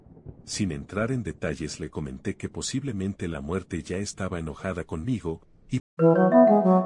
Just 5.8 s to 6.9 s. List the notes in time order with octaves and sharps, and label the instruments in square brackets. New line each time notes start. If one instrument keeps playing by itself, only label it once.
[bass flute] E3 [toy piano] B4
[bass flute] F#3 [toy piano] C#5
[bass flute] B3 [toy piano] E5
[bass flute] G#3 [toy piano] F#5
[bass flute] F#3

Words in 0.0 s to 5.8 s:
Sin entrar en detalles le comenté que posiblemente la muerte ya estaba enojada conmigo, y